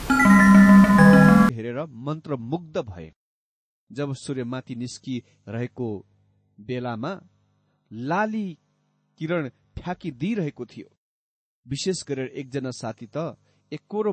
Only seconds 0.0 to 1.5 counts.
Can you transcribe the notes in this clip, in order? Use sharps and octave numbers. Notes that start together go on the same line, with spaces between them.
C4 F6
B6
G3 A#6
G3 A6
G3
G3
G3
D#3 G#6
C4
A3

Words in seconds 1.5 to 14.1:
हेरेर मन्त्रमुग्ध भए। जब सूर्यमाथि निस्किरहेको बेलामा लाली किरण फ्याँकिदिइरहेको थियो। विशेष गरेर एकजना साथी त एकोरो